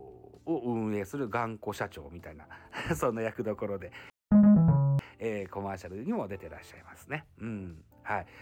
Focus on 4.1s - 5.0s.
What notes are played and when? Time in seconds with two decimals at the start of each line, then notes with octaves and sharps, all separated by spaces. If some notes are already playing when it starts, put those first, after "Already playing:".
4.32 G#3
4.43 G#3
4.56 E3
4.68 C#3